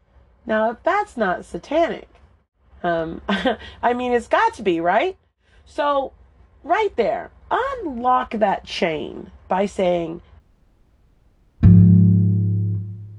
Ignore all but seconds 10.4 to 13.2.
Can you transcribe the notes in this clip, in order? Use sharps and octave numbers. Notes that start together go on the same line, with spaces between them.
G#2 F3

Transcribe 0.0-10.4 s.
Now, if that's not satanic, um, I mean, it's got to be, right? So, right there, unlock that chain by saying,